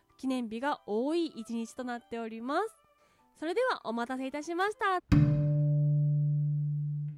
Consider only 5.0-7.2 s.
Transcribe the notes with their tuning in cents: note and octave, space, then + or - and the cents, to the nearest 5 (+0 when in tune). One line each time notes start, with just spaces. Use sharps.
D3 +5